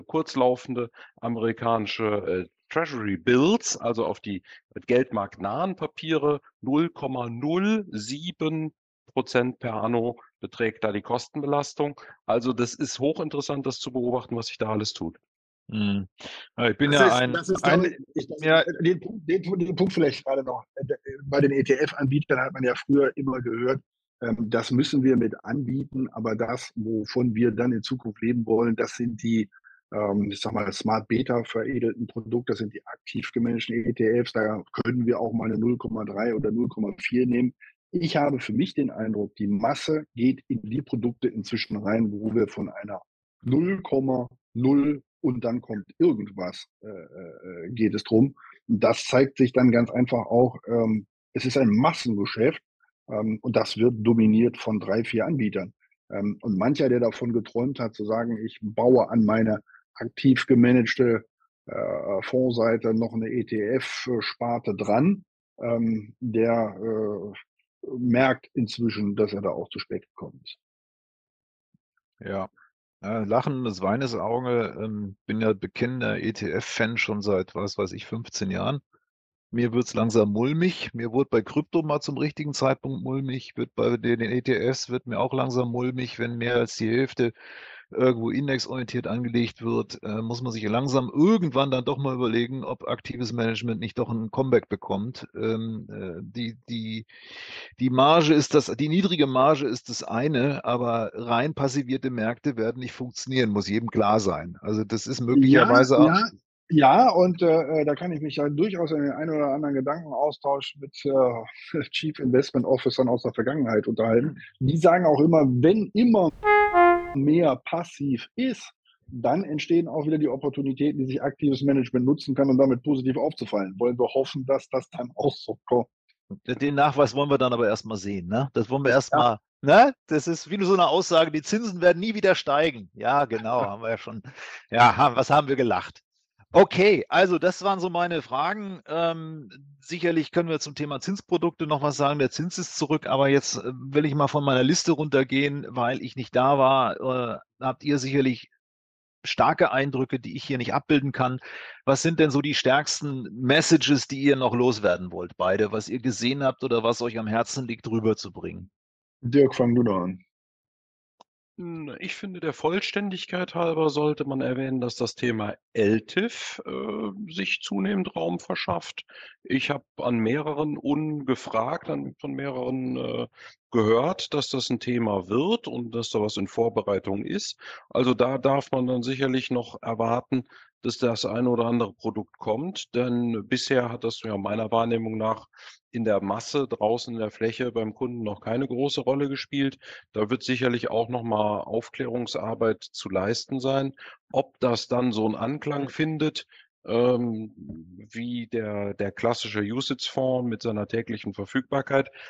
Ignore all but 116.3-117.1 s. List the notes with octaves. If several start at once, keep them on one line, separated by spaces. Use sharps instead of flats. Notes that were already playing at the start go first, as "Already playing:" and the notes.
G#4
F4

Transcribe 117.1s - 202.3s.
mehr passiv ist, dann entstehen auch wieder die Opportunitäten, die sich aktives Management nutzen kann, um damit positiv aufzufallen. Wollen wir hoffen, dass das dann auch so kommt. Den Nachweis wollen wir dann aber erstmal sehen. Ne? Das wollen wir erstmal. Ja. Ne? Das ist wie so eine Aussage, die Zinsen werden nie wieder steigen. Ja, genau, haben wir ja schon. Ja, was haben wir gelacht? Okay, also das waren so meine Fragen. Ähm, sicherlich können wir zum Thema Zinsprodukte noch was sagen. Der Zins ist zurück, aber jetzt äh, will ich mal von meiner Liste runtergehen, weil ich nicht da war. Äh, habt ihr sicherlich starke Eindrücke, die ich hier nicht abbilden kann. Was sind denn so die stärksten Messages, die ihr noch loswerden wollt, beide, was ihr gesehen habt oder was euch am Herzen liegt, rüberzubringen? Dirk, fang du da an. Ich finde, der Vollständigkeit halber sollte man erwähnen, dass das Thema LTIF äh, sich zunehmend Raum verschafft. Ich habe an mehreren ungefragt, an, von mehreren äh, gehört, dass das ein Thema wird und dass da was in Vorbereitung ist. Also da darf man dann sicherlich noch erwarten, dass das eine oder andere Produkt kommt. Denn bisher hat das ja meiner Wahrnehmung nach in der Masse draußen in der Fläche beim Kunden noch keine große Rolle gespielt. Da wird sicherlich auch noch mal Aufklärungsarbeit zu leisten sein. Ob das dann so einen Anklang findet, ähm, wie der, der klassische USITS-Fonds mit seiner täglichen Verfügbarkeit.